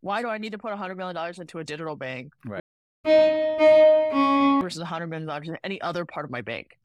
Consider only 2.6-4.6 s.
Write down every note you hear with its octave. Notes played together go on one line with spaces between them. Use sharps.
D#4
D#4
C#4